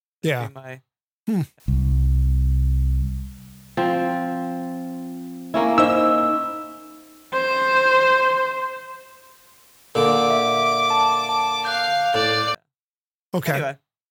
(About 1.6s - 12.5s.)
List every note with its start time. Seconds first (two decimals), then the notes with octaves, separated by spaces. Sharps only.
1.68 C2
3.77 F3 C4
5.54 A#3 C#4 E4
5.78 D#4 C5 D#5 E6
7.33 C5
9.95 A#2 D3 A4 D6
10.30 E5
10.90 A5
11.29 A5
11.65 F5 F#6 G6
12.14 A2 D5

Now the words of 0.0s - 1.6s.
Yeah. my